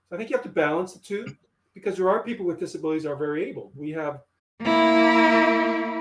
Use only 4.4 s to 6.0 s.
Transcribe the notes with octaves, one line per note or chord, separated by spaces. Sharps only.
A#3 E4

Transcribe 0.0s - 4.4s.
So I think you have to balance the two because there are people with disabilities are very able. We have